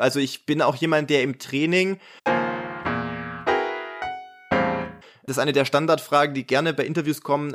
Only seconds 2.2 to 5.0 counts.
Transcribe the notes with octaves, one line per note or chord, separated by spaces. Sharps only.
G#1 C#2 F3 A#3 C5 G#5
E2 A#2
E4 F#4 G#4 A#4 B4 G5
F#5
A#1 E2 A2 G3 C4 F5